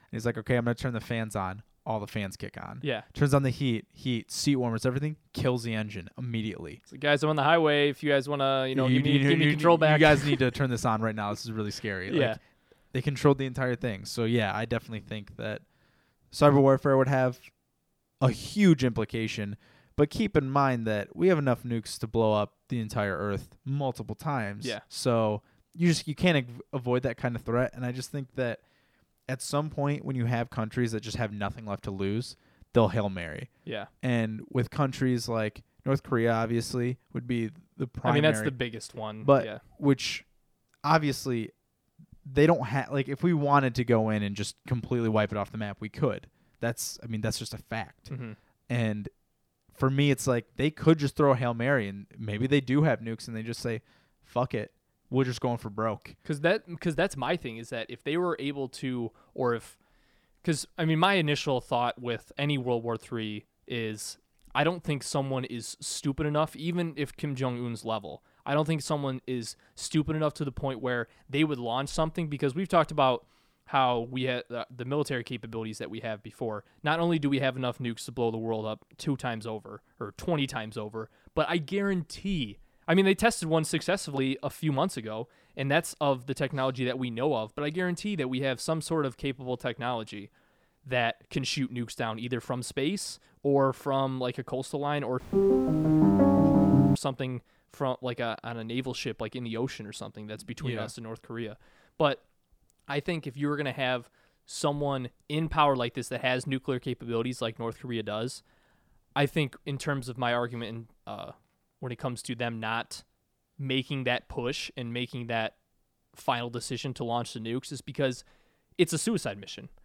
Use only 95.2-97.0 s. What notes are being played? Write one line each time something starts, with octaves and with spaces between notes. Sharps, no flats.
G3
C4
D#3
D#3
G2
C#4
D#3
G2
C#3